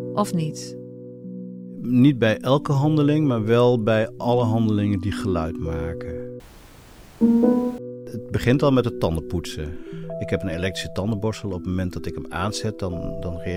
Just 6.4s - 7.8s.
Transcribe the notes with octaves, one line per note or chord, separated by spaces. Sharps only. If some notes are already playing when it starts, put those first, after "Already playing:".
A#3
B3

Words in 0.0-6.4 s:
of niet? Niet bij elke handeling, maar wel bij alle handelingen die geluid maken.